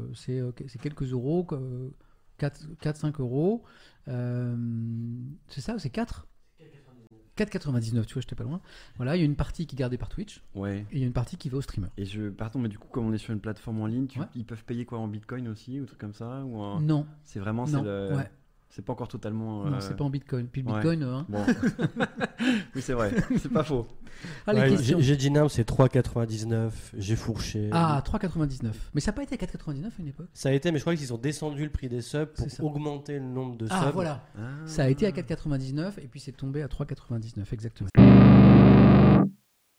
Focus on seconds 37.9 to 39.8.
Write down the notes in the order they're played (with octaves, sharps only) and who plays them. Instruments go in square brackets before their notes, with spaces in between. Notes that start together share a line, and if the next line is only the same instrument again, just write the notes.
[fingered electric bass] D2 B2 G3 C#4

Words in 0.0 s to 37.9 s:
quelques euros, 4-5 euros. Euh, c'est ça, c'est 4 4,99, tu vois, j'étais pas loin. Voilà, il y a une partie qui est gardée par Twitch Ouais. et il y a une partie qui va au streamer. Et je, pardon, mais du coup, comme on est sur une plateforme en ligne, tu- Ouais. ils peuvent payer quoi en bitcoin aussi ou truc comme ça ou en- Non, C'est vraiment, non, c'est le- ouais, c'est pas encore totalement. non, euh, c'est pas en bitcoin. Puis le ouais. bitcoin, hein. Bon. oui, c'est vrai, c'est pas faux. Ah, Ouais, j'ai dit non, c'est 3,99. J'ai fourché. Ah, 3,99. Mais ça n'a pas été à 4,99 à une époque? Ça a été, mais je crois qu'ils ont descendu le prix des subs pour augmenter le nombre de Ah, subs. voilà. Ça a été à 4,99 et puis c'est tombé à 3,99, exactement.